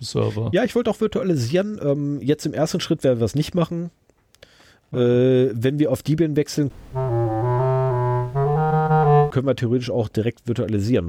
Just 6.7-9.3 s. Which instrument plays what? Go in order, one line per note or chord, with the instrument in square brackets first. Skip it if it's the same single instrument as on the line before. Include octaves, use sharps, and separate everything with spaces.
[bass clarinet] C3
A#2
A2
B2
C3
B2
C#3
D3
D#3
D#3
D#3
D3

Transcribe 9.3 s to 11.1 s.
können wir theoretisch auch direkt virtualisieren,